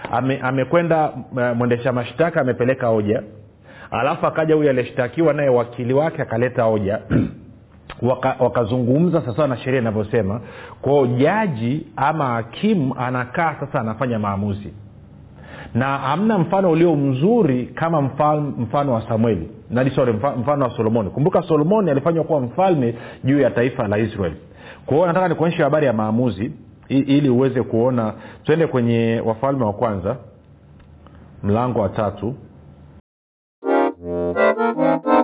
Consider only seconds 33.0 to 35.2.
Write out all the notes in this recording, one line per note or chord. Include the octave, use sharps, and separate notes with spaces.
C#4 D#4 F4 G4 A#4
F2
A3 D4 G4 B4 C5 F5
A#3 F4 A4 A#4
E3 C4 C#4 D#4
B3 C4 D4 D#4 A4 C5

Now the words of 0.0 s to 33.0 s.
amekwenda ame mwendesha mashtaka amepeleka hoja alafu akaja huyu aliyeshtakiwa naye wakili wake akaleta hoja. Wakazungumza waka sawasawa na sheria inavyosema. Kwao jaji ama hakimu anakaa sasa anafanya maamuzi. Na hamna mfano ulio mzuri kama mfano, mfano wa samueli sorry mfano wa solomoni. Kumbuka solomoni alifanywa kuwa mfalme juu ya taifa la israeli kwa hiyo nataka nikuonyeshe habari ya maamuzi ili uweze kuona. Twende kwenye wafalme wa kwanza mlango wa tatu